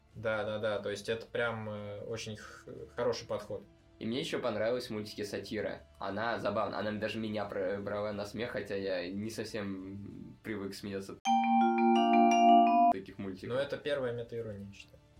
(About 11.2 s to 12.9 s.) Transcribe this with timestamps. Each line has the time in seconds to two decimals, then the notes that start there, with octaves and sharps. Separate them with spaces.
11.25 A#3 G5
11.44 A#3
11.61 F4
11.78 A#3
11.96 D4 F5
12.13 A#3
12.31 A#3 F5
12.49 D4
12.67 B3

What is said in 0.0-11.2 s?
Да, да, да, то есть это прям э, очень хороший подход. И мне еще понравилась мультики сатира. Она забавна, она даже меня брала на смех, хотя я не совсем привык смеяться от